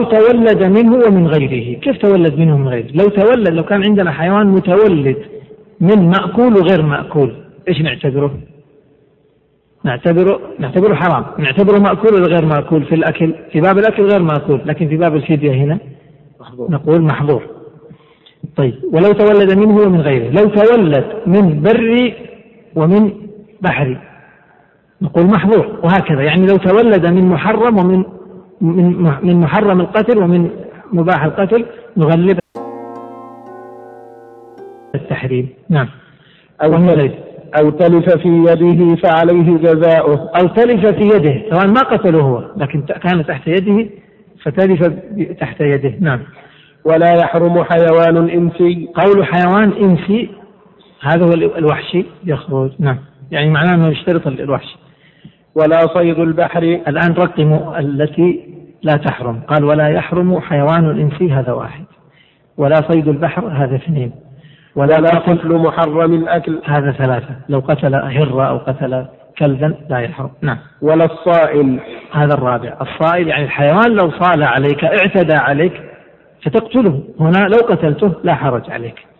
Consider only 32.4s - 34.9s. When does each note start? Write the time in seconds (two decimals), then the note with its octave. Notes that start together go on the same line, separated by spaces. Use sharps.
32.55 A#2 C4 C#4
32.95 C5
33.46 F#4
34.58 G4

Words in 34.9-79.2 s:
التحريم. نعم. أو أو تلف في يده فعليه جزاؤه. أو تلف في يده. سواء ما قتله هو لكن كان تحت يده فتلف تحت يده. نعم. ولا يحرم حيوان إنسي. قول حيوان إنسي هذا هو الوحشي يخرج. نعم. يعني معناه أنه يشترط الوحشي ولا صيد البحر. الآن رقموا التي لا تحرم. قال ولا يحرم حيوان إنسي هذا واحد. ولا صيد البحر هذا اثنين. ولا, ولا قتل محرم الأكل. هذا ثلاثة. لو قتل هرة أو قتل كلبا لا يحرم. نعم. ولا الصائل. هذا الرابع. الصائل يعني الحيوان لو صال عليك اعتدى عليك فتقتله. هنا لو قتلته لا حرج عليك.